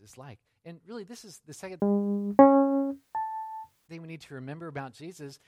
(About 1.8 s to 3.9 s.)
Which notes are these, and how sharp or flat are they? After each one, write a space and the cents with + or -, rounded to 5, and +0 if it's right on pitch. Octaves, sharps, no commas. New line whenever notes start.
G#3 -45
C#4 -15
A5 +0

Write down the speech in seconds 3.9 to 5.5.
thing we need to remember about Jesus